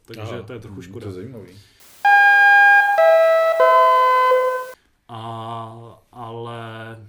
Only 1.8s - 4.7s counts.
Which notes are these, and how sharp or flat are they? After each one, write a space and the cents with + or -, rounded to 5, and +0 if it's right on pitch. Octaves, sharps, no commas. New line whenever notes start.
G#5 -45
E5 -15
C5 -45